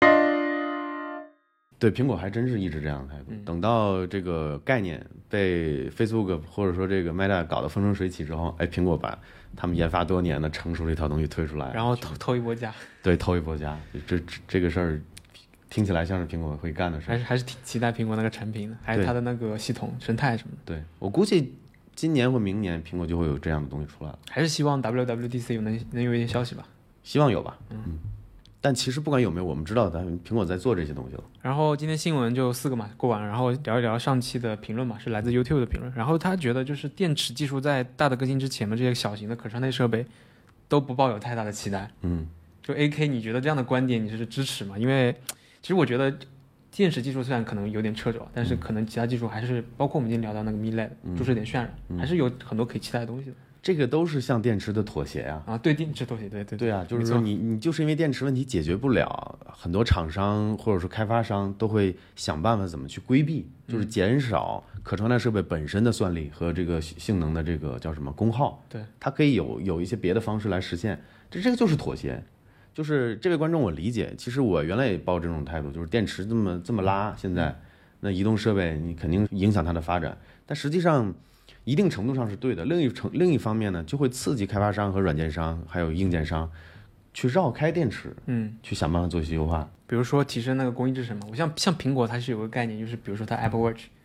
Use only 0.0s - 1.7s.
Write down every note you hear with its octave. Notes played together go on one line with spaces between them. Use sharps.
D4 F4 D#5 C6 A#6 C7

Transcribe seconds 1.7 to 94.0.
对，苹果还真是一直这样的态度。嗯等到这个概念被 Facebook 或者说这个 Meta 搞得风生水起之后，哎，苹果把 他们研发多年的成熟这套东西推出来，然后偷偷一波价，对偷一波价，这这这个事儿听起来像是苹果会干的事儿。还是还是挺期待苹果那个产品的，还有它的那个系统生态什么的。对我估计 今年或明年苹果就会有这样的东西出来了，还是希望 WWDC 有能能有一点消息吧。希望有吧。嗯。但其实不管有没有，我们知道咱苹果在做这些东西了。然后今天新闻就四个嘛，过完了，然后聊一聊上期的评论嘛，是来自 YouTube 的评论。然后他觉得就是电池技术在大的更新之前的这些小型的可穿戴设备都不抱有太大的期待。嗯，就 AK，你觉得这样的观点你是支持吗？因为其实我觉得 电池技术虽然可能有点掣肘，但是可能其他技术还是包括我们今天聊到那个 Mi LED 注射点渲染，还是有很多可以期待的东西的。这个都是向电池的妥协呀、啊，对电池妥协，对对对。啊，就是说你你就是因为电池问题解决不了，很多厂商或者说开发商都会想办法怎么去规避，就是减少可穿戴设备本身的算力和这个性能的这个叫什么功耗，对，它可以有有一些别的方式来实现，这这个就是妥协。就是这位观众，我理解，其实我原来也抱这种态度，就是电池这么这么拉，现在那移动设备你肯定影响它的发展，但实际上一定程度上是对的。另一程另一方面呢，就会刺激开发商和软件商还有硬件商去绕开电池，嗯，去想办法做一些优化。比如说提升那个工艺制程嘛，我像像苹果它是有个概念，就是比如说它 Apple Watch，、